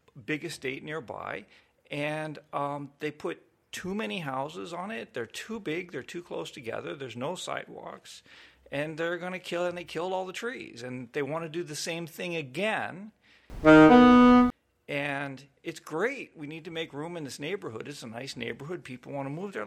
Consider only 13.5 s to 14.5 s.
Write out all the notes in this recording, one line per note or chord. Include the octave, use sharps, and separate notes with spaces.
D#3
B3